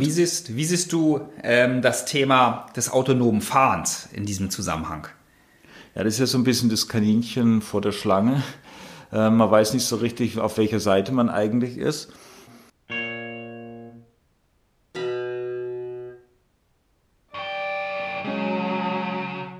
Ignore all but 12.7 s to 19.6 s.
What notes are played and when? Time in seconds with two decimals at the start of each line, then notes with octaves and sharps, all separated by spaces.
12.90 A#2 C#5
14.95 B2 F5 B5
17.34 F#2 D5 G5
18.25 C#3 F#3 G#3 C#4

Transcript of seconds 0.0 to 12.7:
wie siehst, wie siehst du ähm, das Thema des autonomen Fahrens in diesem Zusammenhang? Ja, das ist ja so ein bisschen das Kaninchen vor der Schlange. Äh, man weiß nicht so richtig, auf welcher Seite man eigentlich ist.